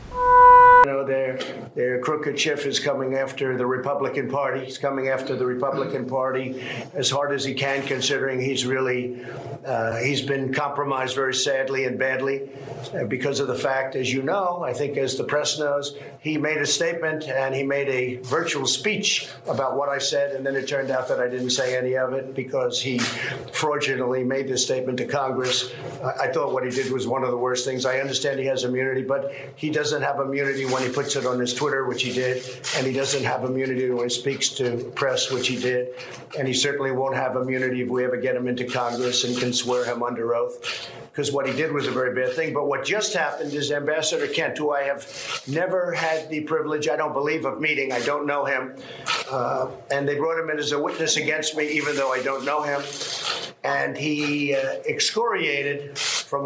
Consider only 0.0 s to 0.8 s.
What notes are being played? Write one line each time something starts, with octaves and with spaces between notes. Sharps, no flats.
B4